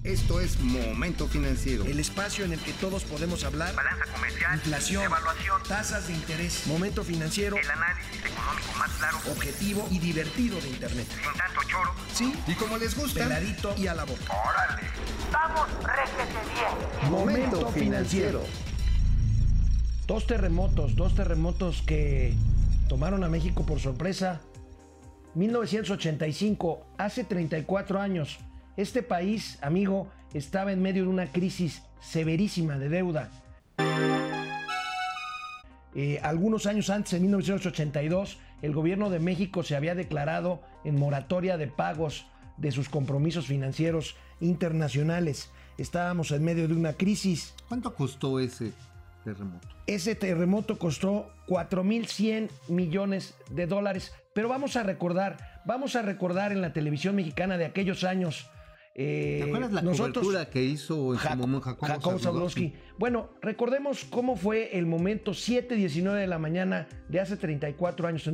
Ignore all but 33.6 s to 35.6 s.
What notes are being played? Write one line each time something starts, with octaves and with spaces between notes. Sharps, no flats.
D#3 C4 G4 A6
G#5
F#5 E6
D#6